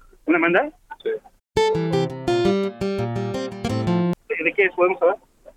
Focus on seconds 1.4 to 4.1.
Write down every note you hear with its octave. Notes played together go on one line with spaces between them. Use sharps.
G3 A4
E3
C3 G4
C3
A#2 F4
G3
A#2
G3
A#2
G3
A#2 C4
G3
A#3
A2 C4
F3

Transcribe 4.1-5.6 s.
¿De, qué es? ¿Podemos saber?